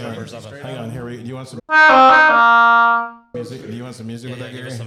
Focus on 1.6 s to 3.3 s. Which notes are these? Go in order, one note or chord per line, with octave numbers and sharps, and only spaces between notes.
D#4
C4
D#4
A#3